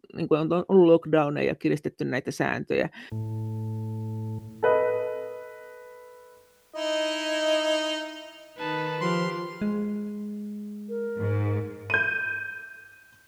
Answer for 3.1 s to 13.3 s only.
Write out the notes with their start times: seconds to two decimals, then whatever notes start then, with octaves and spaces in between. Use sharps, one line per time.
3.12 A2
4.63 A4 B4 D#5
6.75 D#4 E4 D#5
8.58 D#3 D#4 B4 A5
9.01 F3 G4 C6 F6
9.61 G#3
10.89 A#4
11.18 G#2
11.90 G6 D#7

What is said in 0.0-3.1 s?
niin kuin on ollut lockdowneja ja kiristetty näitä sääntöjä.